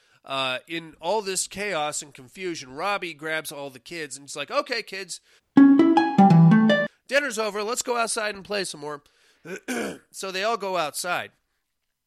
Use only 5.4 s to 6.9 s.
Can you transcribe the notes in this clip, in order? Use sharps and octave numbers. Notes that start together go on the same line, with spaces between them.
C#4
E4
G#5
G3
E3
A3
D5